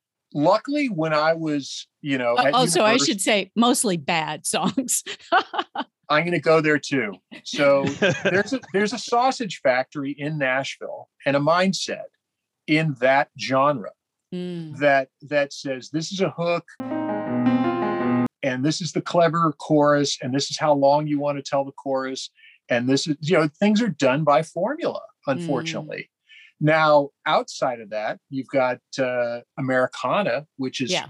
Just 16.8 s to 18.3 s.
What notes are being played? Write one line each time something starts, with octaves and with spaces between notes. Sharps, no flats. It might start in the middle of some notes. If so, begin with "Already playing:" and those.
Already playing: A#2 C4
D#4
G#3
B2
C4
F4
G#3
B2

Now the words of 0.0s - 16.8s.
luckily when i was you know oh, oh so i should say mostly bad songs. I'm going to go there too. So there's a there's a sausage factory in nashville and a mindset in that genre mm. that that says this is a hook